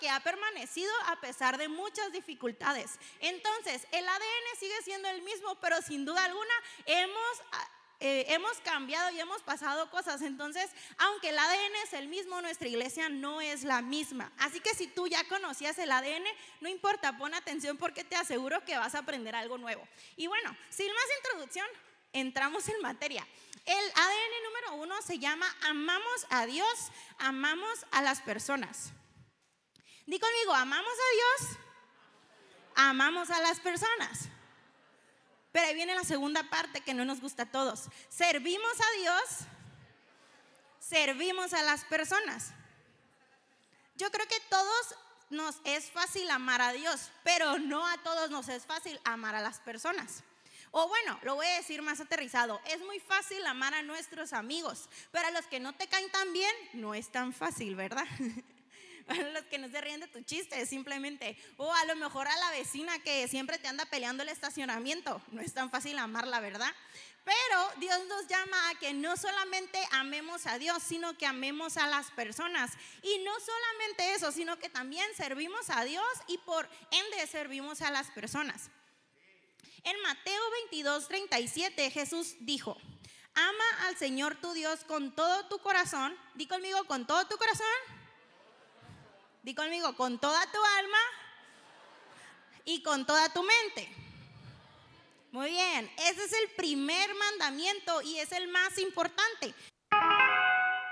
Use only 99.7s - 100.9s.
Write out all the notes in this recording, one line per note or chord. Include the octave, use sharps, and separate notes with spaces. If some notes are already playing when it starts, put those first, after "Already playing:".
G#4
E4
G#4
C5
F#5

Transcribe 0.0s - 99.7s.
que ha permanecido a pesar de muchas dificultades. Entonces, el ADN sigue siendo el mismo, pero sin duda alguna hemos eh, hemos cambiado y hemos pasado cosas. Entonces, aunque el ADN es el mismo, nuestra iglesia no es la misma. Así que si tú ya conocías el ADN, no importa, pon atención porque te aseguro que vas a aprender algo nuevo. Y bueno, sin más introducción, entramos en materia. El ADN número uno se llama amamos a Dios, amamos a las personas. Di conmigo, amamos a Dios, amamos a las personas. Pero ahí viene la segunda parte que no nos gusta a todos. Servimos a Dios, servimos a las personas. Yo creo que todos nos es fácil amar a Dios, pero no a todos nos es fácil amar a las personas. O bueno, lo voy a decir más aterrizado, es muy fácil amar a nuestros amigos, pero a los que no te caen tan bien, no es tan fácil, ¿verdad? los que no se ríen de tu chiste, simplemente. O a lo mejor a la vecina que siempre te anda peleando el estacionamiento. No es tan fácil amarla, ¿verdad? Pero Dios nos llama a que no solamente amemos a Dios, sino que amemos a las personas. Y no solamente eso, sino que también servimos a Dios y por ende servimos a las personas. En Mateo 22, 37 Jesús dijo, ama al Señor tu Dios con todo tu corazón. Di conmigo, con todo tu corazón Di conmigo, con toda tu alma y con toda tu mente. Muy bien, ese es el primer mandamiento y es el más importante.